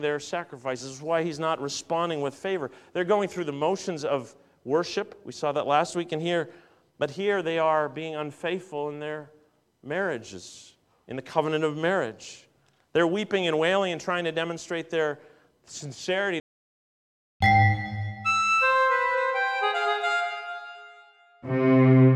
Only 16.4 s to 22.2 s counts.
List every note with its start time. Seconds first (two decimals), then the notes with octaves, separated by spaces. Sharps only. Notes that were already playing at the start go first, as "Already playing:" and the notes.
17.42 G#2 G5 B6 C7
18.25 E6
18.62 C5
18.90 B4
19.15 C5
19.34 G5
19.62 G#4
19.74 F5
19.86 G#4
20.02 F5
21.46 C3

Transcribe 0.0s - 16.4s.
their sacrifices. That's why He's not responding with favor. They're going through the motions of worship. We saw that last week and here. But here they are being unfaithful in their marriages, in the covenant of marriage. They're weeping and wailing and trying to demonstrate their sincerity,